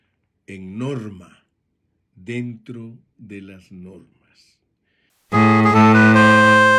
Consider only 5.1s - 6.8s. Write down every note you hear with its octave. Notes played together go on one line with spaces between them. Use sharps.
A2 G#4
G#4
A2 A4
B4
C5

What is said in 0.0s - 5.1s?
en norma, dentro de las normas.